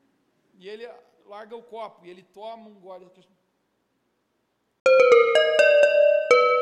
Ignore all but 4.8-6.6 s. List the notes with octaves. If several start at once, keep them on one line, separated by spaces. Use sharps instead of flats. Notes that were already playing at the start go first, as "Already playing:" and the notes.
C5
B4
A#4
D#5
D5
D5
B4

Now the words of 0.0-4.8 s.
E ele larga o copo e ele toma um gole.